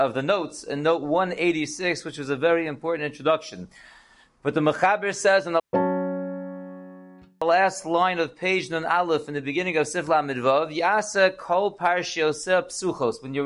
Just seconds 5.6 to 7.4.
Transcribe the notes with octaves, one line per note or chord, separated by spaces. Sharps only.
F#3 C#4 A5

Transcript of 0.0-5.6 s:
of the notes in note 186, which was a very important introduction. But the Mechaber says in the